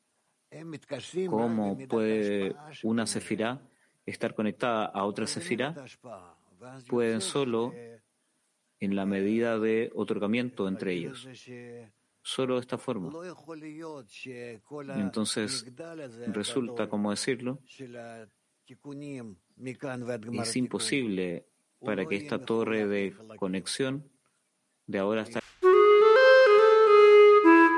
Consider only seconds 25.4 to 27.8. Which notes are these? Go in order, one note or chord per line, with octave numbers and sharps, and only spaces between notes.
F#4
G#4
A4
C5
G#4
A4
G#4
E4